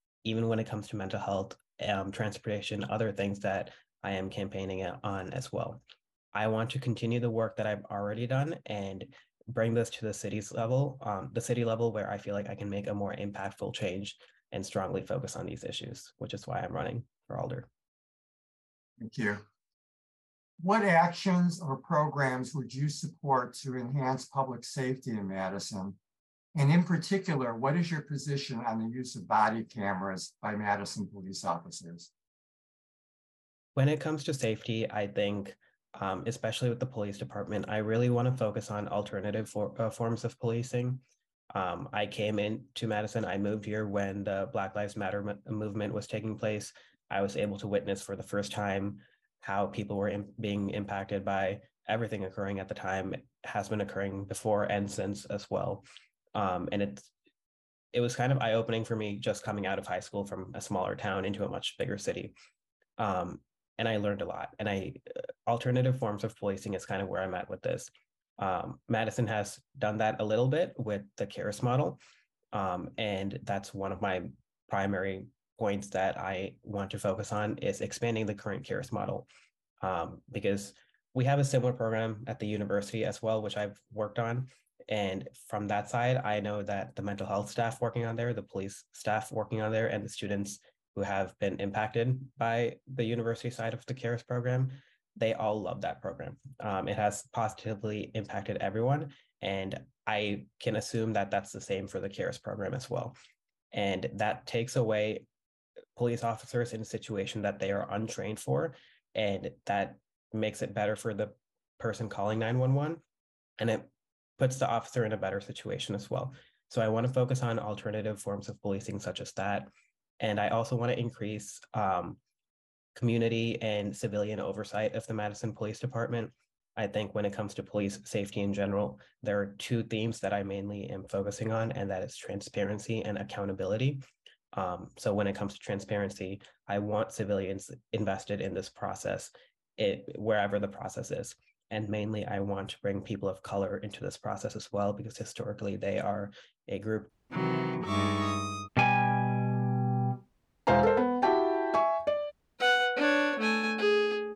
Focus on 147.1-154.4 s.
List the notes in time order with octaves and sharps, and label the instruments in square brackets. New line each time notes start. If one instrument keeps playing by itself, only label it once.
[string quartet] C3 D#3 E3 F#3
G2 G#3 D#4 E5 C#6 D6
D#6
[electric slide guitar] B2 G3 G#5
[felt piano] E1 E4 C5 F5 G#5 A#5
A4 A#4 C5
B3
E4 F#4 G4 G5 A5
E5 G#5 C#6
D5
[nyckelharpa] B4 F#5
D4 C#5
A3 G#5
G#4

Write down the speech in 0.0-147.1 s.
even when it comes to mental health, um, transportation, other things that I am campaigning on as well. I want to continue the work that I've already done and bring this to the city's level, um, the city level where I feel like I can make a more impactful change and strongly focus on these issues, which is why I'm running for Alder. Thank you. What actions or programs would you support to enhance public safety in Madison? And in particular, what is your position on the use of body cameras by Madison police officers? When it comes to safety, I think, um, especially with the police department, I really want to focus on alternative for, uh, forms of policing. Um, I came into Madison, I moved here when the Black Lives Matter movement was taking place. I was able to witness for the first time how people were in, being impacted by everything occurring at the time has been occurring before and since as well. Um, and it's it was kind of eye opening for me just coming out of high school from a smaller town into a much bigger city. Um, and I learned a lot. And I uh, alternative forms of policing is kind of where I'm at with this. Um, Madison has done that a little bit with the CARES model, um, and that's one of my primary points that I want to focus on is expanding the current CARES model um, because we have a similar program at the university as well, which I've worked on. And from that side, I know that the mental health staff working on there, the police staff working on there, and the students who have been impacted by the university side of the CARES program, they all love that program. Um, it has positively impacted everyone. And I can assume that that's the same for the CARES program as well. And that takes away police officers in a situation that they are untrained for and that makes it better for the person calling 911 and it puts the officer in a better situation as well. So i want to focus on alternative forms of policing such as that. And i also want to increase um, community and civilian oversight of the madison police department. I think when it comes to police safety in general there are two themes that i mainly am focusing on and that is transparency and accountability um, so when it comes to transparency, I want civilians invested in this process, it, wherever the process is. And mainly, I want to bring people of color into this process as well, because historically they are a group